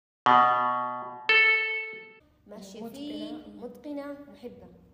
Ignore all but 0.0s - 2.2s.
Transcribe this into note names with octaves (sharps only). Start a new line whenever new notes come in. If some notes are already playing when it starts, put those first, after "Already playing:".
B2
A4